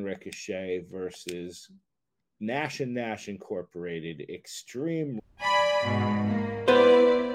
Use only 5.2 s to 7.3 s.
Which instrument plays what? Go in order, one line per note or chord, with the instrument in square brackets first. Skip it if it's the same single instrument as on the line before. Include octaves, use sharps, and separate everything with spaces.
[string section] D5 G#5 B5
G#2 B2
A#3
[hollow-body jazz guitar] B3 B4 C5 [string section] E4 D5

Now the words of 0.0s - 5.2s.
Ricochet versus Nash and Nash Incorporated, Extreme